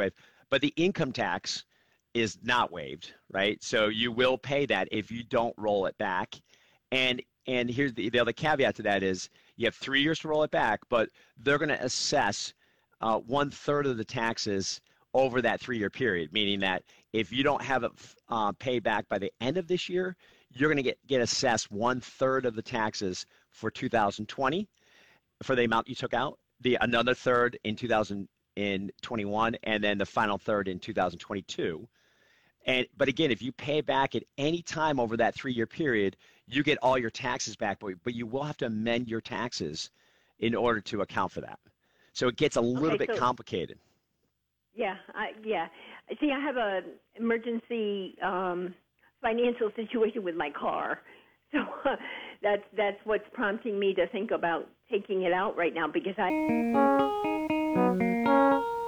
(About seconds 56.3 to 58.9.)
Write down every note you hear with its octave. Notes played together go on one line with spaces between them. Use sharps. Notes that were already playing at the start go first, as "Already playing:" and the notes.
Already playing: D#4
A#3
C#4 G#4
G#4
D#4
D#4
F#3 B3
A#3
C#4 A#4
A#4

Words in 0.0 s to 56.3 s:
waived. But the income tax is not waived, right? So you will pay that if you don't roll it back. And and here's the, the other caveat to that is you have three years to roll it back, but they're going to assess uh, one third of the taxes over that three year period, meaning that if you don't have it uh, paid back by the end of this year, you're going to get, get assessed one third of the taxes for 2020 for the amount you took out, the another third in 2021, and then the final third in 2022. And but again, if you pay back at any time over that three-year period, you get all your taxes back, but, but you will have to amend your taxes in order to account for that. So it gets a little okay, bit so, complicated. Yeah, I, yeah. See, I have a emergency um, financial situation with my car, so uh, that's that's what's prompting me to think about taking it out right now because I